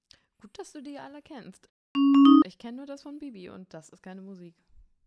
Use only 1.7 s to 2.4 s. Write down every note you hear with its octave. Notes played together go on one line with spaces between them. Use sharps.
C#4
C#4
D#4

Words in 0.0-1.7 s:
Gut, dass du die alle kennst.